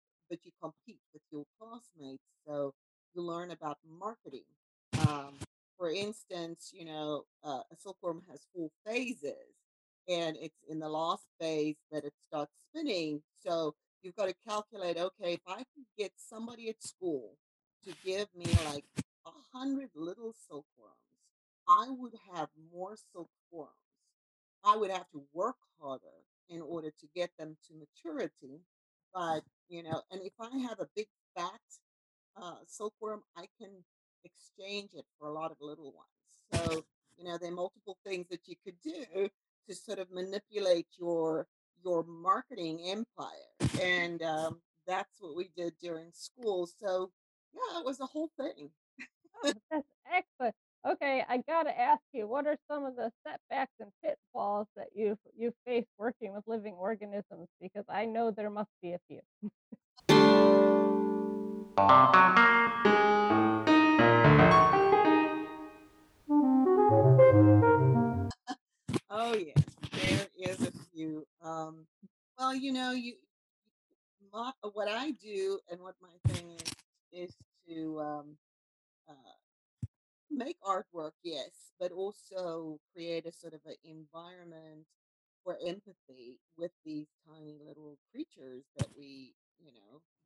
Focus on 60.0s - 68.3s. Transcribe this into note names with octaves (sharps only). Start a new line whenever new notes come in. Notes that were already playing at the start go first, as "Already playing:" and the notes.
G3 A3 D4 C6
G2
C3
F#3
A#3
G#3
A2
D#4
A#2
D2
A#1
C#6
G4
G#4
D#4
D4
C4
F#4
G#4
A2
C3
C5
G#2
A#4
C3
A#3
F#2